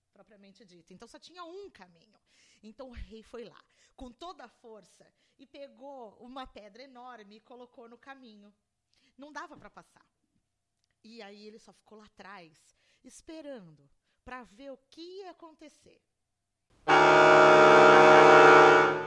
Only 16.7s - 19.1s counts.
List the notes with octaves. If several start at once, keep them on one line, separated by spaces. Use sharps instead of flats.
D2 A2 D#3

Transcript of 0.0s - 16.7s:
propriamente dita. Então só tinha um caminho. Então o rei foi lá, com toda a força, e pegou uma pedra enorme e colocou no caminho. Não dava para passar. E aí ele só ficou lá atrás, esperando para ver o que ia acontecer.